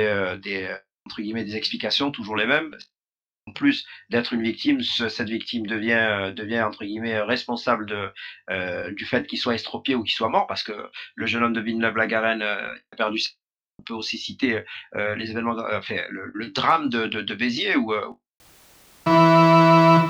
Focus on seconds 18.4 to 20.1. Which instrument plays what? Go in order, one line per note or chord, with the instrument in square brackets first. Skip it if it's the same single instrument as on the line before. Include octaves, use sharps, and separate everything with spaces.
[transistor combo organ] E3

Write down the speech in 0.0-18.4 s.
euh, des entre guillemets des explications toujours les mêmes. En plus d'être une victime, cette victime devient devient entre guillemets responsable de euh, du fait qu'il soit estropié ou qu'il soit mort parce que le jeune homme de Villeneuve-la-Garenne a perdu on peut aussi citer euh, les événements enfin le, le drame de, de, de Béziers où